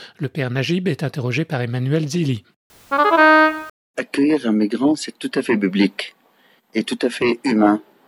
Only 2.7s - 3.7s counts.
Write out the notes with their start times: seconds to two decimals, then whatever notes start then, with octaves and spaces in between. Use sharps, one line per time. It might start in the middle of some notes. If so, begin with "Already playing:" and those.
2.92 C#4
2.98 D4
3.04 G#4
3.11 E4
3.17 D#4